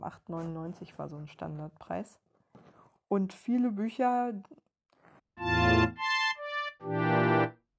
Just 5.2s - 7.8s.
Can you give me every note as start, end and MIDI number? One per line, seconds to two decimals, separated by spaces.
5.39 5.84 40
5.39 5.84 45
5.39 5.84 65
5.39 5.84 81
5.98 6.31 81
5.98 6.31 84
6.37 6.68 74
6.82 7.44 46
6.82 7.44 52
6.82 7.44 62
6.82 7.44 67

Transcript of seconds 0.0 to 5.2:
8,99 war so ein Standardpreis. Und viele Bücher